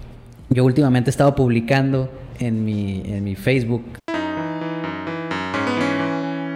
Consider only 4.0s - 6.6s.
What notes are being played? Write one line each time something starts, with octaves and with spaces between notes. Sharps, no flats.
E4
F#2 D#4
E3
E3
F#2
E3
F#2
G#2 C#4
B3
E3 C#4
E3
E3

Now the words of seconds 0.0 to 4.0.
yo últimamente he estado publicando en mi, en mi Facebook.